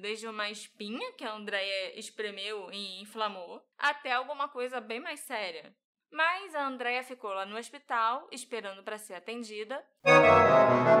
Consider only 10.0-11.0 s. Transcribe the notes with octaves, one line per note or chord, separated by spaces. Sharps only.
D#3 B3 C#5 D#6
F#2 A#3 E5
C3 G#3
B2
E3 A3 D4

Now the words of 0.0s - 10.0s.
desde uma espinha que a Andrea espremeu e inflamou, até alguma coisa bem mais séria, mas a Andrea ficou lá no hospital, esperando para ser atendida,